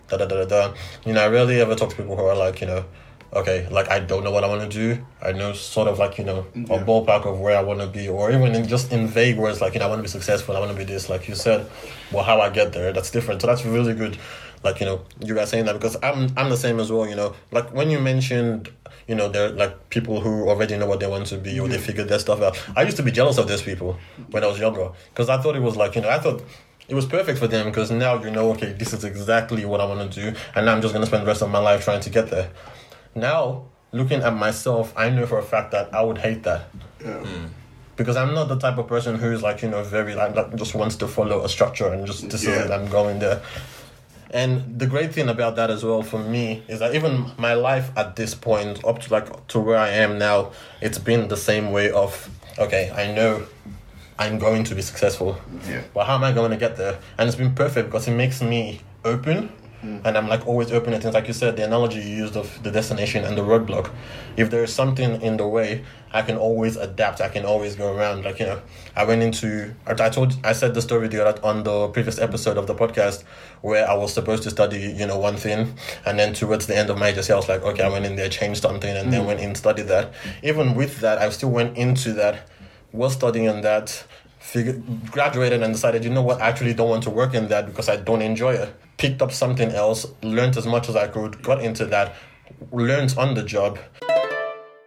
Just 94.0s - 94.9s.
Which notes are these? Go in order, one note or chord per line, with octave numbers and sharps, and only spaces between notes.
B4
E5
C5
A4
D5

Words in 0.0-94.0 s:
Da da da da da. You know, I rarely ever talk to people who are like you know, okay, like I don't know what I want to do. I know sort of like you know a ballpark of where I want to be, or even in just in vague words like you know I want to be successful. I want to be this. Like you said, well, how I get there that's different. So that's really good like you know you guys saying that because I'm I'm the same as well. You know, like when you mentioned you know they're like people who already know what they want to be or they figured their stuff out. I used to be jealous of those people when I was younger because I thought it was like you know I thought. It was perfect for them because now you know, okay, this is exactly what I want to do, and I'm just gonna spend the rest of my life trying to get there. Now, looking at myself, I know for a fact that I would hate that hmm. because I'm not the type of person who's like you know very like, like just wants to follow a structure and just decide Yeah. I'm going there. And the great thing about that as well for me is that even my life at this point up to like to where I am now, it's been the same way of okay, I know I'm going to be successful. Yeah. But how am I going to get there? And it's been perfect because it makes me open. And I'm like always open to things. Like you said, the analogy you used of the destination and the roadblock. If there's something in the way, I can always adapt. I can always go around. Like you know, I went into. I told. I said the story to you that on the previous episode of the podcast where I was supposed to study, you know, one thing, and then towards the end of my HSC, I was like, okay, I went in there, changed something, and then mm. went in studied that. Even with that, I still went into that was studying that, figure, graduated and decided, you know what, I actually don't want to work in that because I don't enjoy it. Picked up something else, learned as much as I could, got into that, learned on the job,